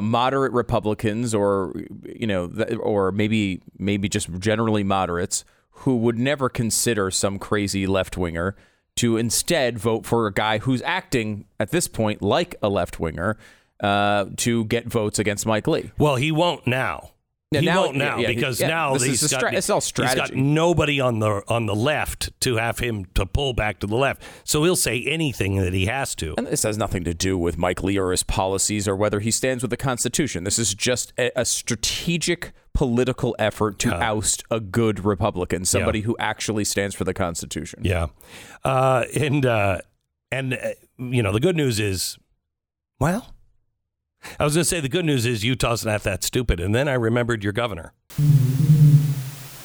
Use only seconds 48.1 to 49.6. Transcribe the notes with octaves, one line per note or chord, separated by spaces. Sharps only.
D3
C3
B2
C3
D#3
D#3
D3
C3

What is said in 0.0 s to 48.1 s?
moderate Republicans, or you know, th- or maybe maybe just generally moderates who would never consider some crazy left winger to instead vote for a guy who's acting at this point like a left winger uh, to get votes against Mike Lee. Well, he won't now. Yeah, he now- won't now yeah, yeah, because yeah, now he's got, stra- it's all he's got nobody on the on the left to have him to pull back to the left. So he'll say anything that he has to. And this has nothing to do with Mike Lee or his policies or whether he stands with the Constitution. This is just a, a strategic political effort to oust a good Republican, somebody who actually stands for the Constitution. Yeah, uh, and uh, and uh, you know the good news is, well, I was going to say the good news is Utah's not that stupid, and then I remembered your governor,